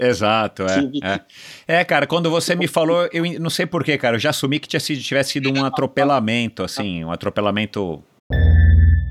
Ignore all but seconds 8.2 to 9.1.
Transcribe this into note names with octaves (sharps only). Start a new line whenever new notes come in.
B1 E2 A6